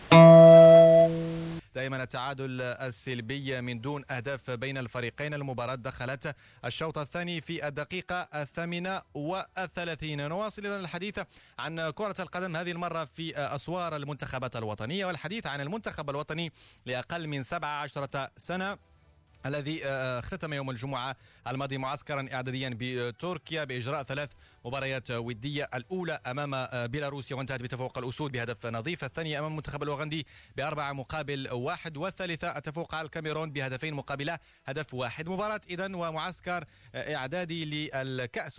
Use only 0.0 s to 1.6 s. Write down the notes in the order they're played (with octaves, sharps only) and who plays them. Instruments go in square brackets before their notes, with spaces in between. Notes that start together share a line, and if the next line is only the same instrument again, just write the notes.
[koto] E3 [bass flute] E5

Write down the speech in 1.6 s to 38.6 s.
دائما التعادل السلبي من دون أهداف بين الفريقين. المباراة دخلت الشوط الثاني في الدقيقة الثامنة والثلاثين. نواصل الحديث عن كرة القدم هذه المرة في أسوار المنتخبات الوطنية والحديث عن المنتخب الوطني لأقل من 17 سنة الذي آه، آه، اختتم يوم الجمعة الماضي معسكرا إعداديا بتركيا بإجراء ثلاث مباريات ودية الأولى أمام بيلاروسيا وانتهت بتفوق الأسود بهدف نظيف الثانية أمام المنتخب الأوغندي بأربعة مقابل واحد والثالثة التفوق على الكاميرون بهدفين مقابل هدف واحد مباراة إذا ومعسكر إعدادي للكأس